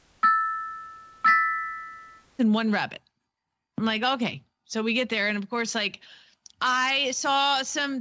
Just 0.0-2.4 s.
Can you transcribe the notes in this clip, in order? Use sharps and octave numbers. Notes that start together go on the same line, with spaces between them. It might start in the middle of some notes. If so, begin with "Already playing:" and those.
E6 A6
E6 A6 B6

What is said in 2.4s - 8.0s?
and one rabbit. I'm like, okay. So we get there, and of course, like I saw some.